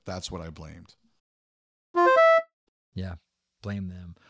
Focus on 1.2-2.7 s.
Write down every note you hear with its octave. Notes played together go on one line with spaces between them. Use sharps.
F4
C5
E5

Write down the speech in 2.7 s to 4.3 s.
Yeah, blame them.